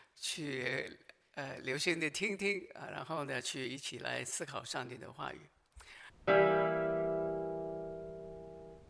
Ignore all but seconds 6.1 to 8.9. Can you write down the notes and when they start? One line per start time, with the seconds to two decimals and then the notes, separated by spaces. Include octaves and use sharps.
6.27 E3 G3 A#3 E4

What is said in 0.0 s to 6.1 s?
去。呃，留心的听听啊，然后呢，去一起来思考上帝的话语。